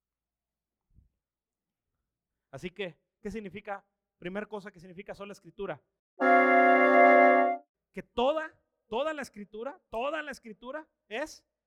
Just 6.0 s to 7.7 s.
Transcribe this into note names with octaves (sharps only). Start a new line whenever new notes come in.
C4 D4 F#4 C#5 D5 F5